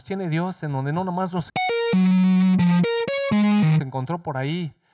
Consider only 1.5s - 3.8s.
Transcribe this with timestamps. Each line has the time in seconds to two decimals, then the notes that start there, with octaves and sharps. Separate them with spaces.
1.57 F#5
1.69 A#4
1.93 F#3
2.59 F3
2.84 A#4
3.08 C#5
3.32 G#3
3.63 D#3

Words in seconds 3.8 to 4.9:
encontró por ahí,